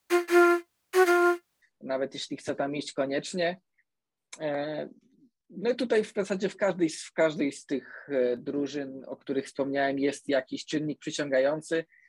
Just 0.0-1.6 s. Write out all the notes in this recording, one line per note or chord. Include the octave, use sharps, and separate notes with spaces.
F4
F4
F#4
F4